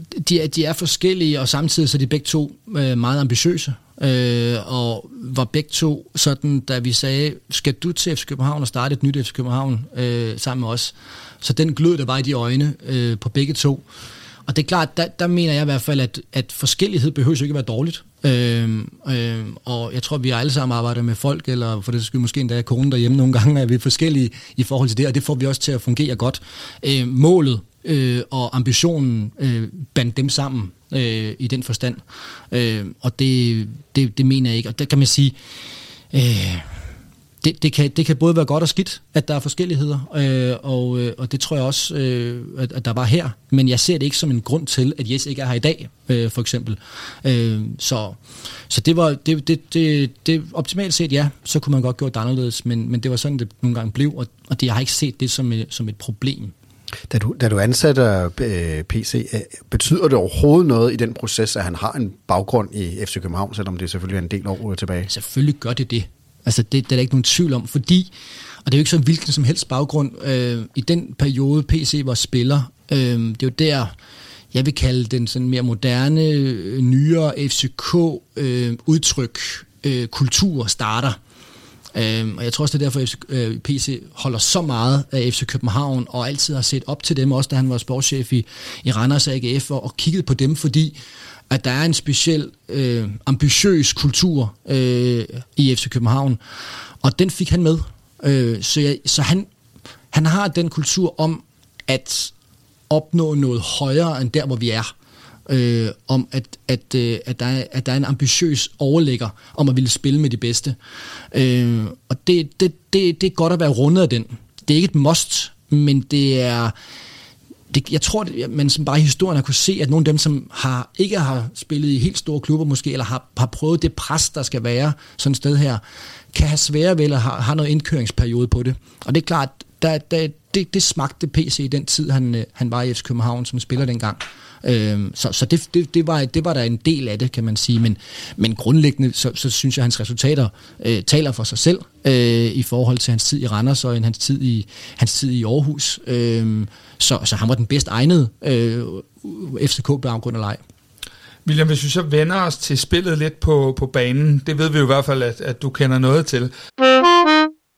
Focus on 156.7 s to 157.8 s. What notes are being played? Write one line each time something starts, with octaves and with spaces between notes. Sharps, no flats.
C4
F4
D#4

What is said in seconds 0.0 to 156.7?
de, er, de er forskellige, og samtidig så er de begge to øh, meget ambitiøse øh, og var begge to sådan, da vi sagde, skal du til FC København og starte et nyt FC København øh, sammen med os? Så den glød, der var i de øjne øh, på begge to. Og det er klart, der, der mener jeg i hvert fald, at, at forskellighed behøver ikke at være dårligt. Øhm, øhm, og jeg tror, at vi alle sammen arbejder med folk, eller for det skal måske endda kone derhjemme nogle gange, er vi forskellige i forhold til det, og det får vi også til at fungere godt. Øhm, målet øh, og ambitionen øh, bandt dem sammen øh, i den forstand. Øh, og det, det, det mener jeg ikke. Og der kan man sige, øh, det, det, kan, det kan både være godt og skidt, at der er forskelligheder, øh, og, øh, og det tror jeg også, øh, at, at der var her. Men jeg ser det ikke som en grund til, at Jes ikke er her i dag, øh, for eksempel. Øh, så så det var det, det, det, det, optimalt set, ja, så kunne man godt gøre det anderledes, men, men det var sådan, det nogle gange blev, og, og det, jeg har ikke set det som et, som et problem. Da du, da du ansætter øh, PC, øh, betyder det overhovedet noget i den proces, at han har en baggrund i FC København, selvom det selvfølgelig er en del år tilbage? Selvfølgelig gør det det. Altså det, det er der ikke nogen tvivl om, fordi, og det er jo ikke så hvilken som helst baggrund, øh, i den periode PC var spiller, øh, det er jo der, jeg vil kalde den sådan mere moderne, øh, nyere FCK-udtryk, øh, øh, kultur starter. Øhm, og jeg tror også, det er derfor, at øh, PC holder så meget af FC København, og altid har set op til dem, også da han var sportschef i, i Randers AGF, og, og kigget på dem, fordi at der er en speciel øh, ambitiøs kultur øh, i FC København, og den fik han med. Øh, så jeg, så han, han har den kultur om at opnå noget højere end der, hvor vi er øh, om, at, at, øh, at, der er, at der er en ambitiøs overlægger om at ville spille med de bedste. Øh, og det, det, det, det er godt at være rundet af den. Det er ikke et must, men det er... Det, jeg tror, at man som bare i historien har kunne se, at nogle af dem, som har, ikke har spillet i helt store klubber måske, eller har, har prøvet det pres, der skal være sådan et sted her, kan have svære ved, eller har, har noget indkøringsperiode på det. Og det er klart, der, der, det, det smagte PC i den tid, han, øh, han var i FC København som spiller dengang. Øh, så så det, det, det, var, det var der en del af det, kan man sige. Men, men grundlæggende, så, så synes jeg, at hans resultater øh, taler for sig selv øh, i forhold til hans tid i Randers og hans tid i, hans tid i Aarhus. Øh, så, så han var den bedst egnede øh, FCK-baggrund eller ej. William, hvis vi så vender os til spillet lidt på, på banen, det ved vi jo i hvert fald, at, at du kender noget til.